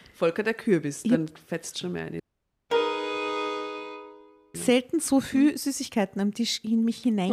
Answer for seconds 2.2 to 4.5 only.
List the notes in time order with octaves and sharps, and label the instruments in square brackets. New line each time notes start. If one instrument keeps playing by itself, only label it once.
[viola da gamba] D#4 G#4 B4 [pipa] A#4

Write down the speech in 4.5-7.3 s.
selten so viel Süßigkeiten am Tisch in mich hinein.